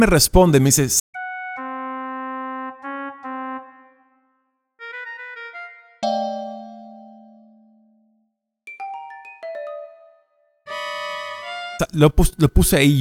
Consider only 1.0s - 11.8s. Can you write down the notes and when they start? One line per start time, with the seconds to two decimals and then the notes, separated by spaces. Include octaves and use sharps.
1.15 F#5
1.57 C4
2.83 C#4
3.24 C4
4.81 A#4
4.93 B4
5.06 A#5
5.18 B4
5.36 A#4
5.54 F5
6.03 A3 D5 D#5 F5 G5
8.67 D7
8.80 G5
8.94 A#5
9.10 A6
9.25 D#7
9.43 E5
9.55 D5
9.67 D#6
10.67 D5 D#5 B5 C#6
11.45 F5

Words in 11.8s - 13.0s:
lo, puse ahí